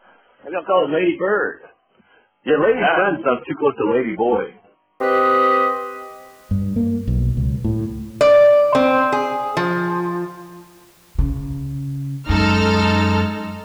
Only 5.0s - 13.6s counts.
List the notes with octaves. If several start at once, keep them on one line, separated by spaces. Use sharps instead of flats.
C4 G4 B4 D#5
G2
A#3
B1
C#2
A2
D5
C4
G#4
F3
C#3
F#2 G#3 D#4 A4 F6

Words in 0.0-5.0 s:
Maybe I'll call it Lady Bird. Yeah, lady Ah. friend sounds too close to lady boy.